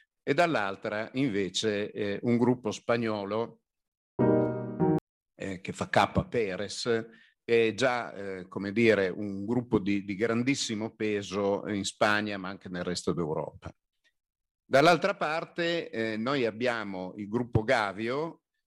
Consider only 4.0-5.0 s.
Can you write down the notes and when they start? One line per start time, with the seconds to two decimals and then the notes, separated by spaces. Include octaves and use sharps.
4.19 B2 G3 A#3 D#4
4.80 D#3 F#3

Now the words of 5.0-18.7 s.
eh, che fa K Perez che è già eh, come dire un gruppo di, di grandissimo peso in Spagna ma anche nel resto d'Europa. Dall'altra parte eh, noi abbiamo il gruppo Gavio